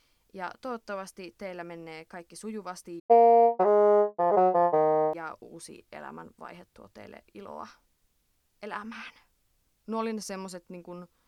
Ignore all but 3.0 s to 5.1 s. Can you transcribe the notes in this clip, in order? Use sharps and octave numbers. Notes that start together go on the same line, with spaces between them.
A#3
F#3
G#3
F3
G#3
F#3
F3
D#3